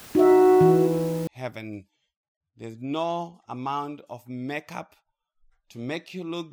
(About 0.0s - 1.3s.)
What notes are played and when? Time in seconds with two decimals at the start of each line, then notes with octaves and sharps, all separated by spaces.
0.15 D#4 F#4 E5
0.61 E3